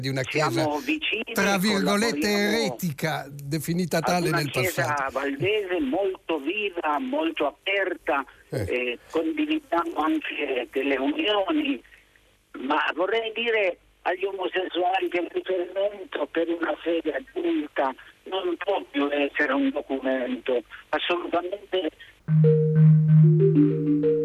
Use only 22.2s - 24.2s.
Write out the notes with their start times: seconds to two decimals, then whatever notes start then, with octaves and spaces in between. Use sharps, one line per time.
22.28 D#3
22.44 A#4
22.59 D#3
22.76 D#3
22.91 D#3
23.08 D#3
23.24 F4
23.40 G4
23.55 D4
23.70 A#4
23.86 D4
24.03 A#4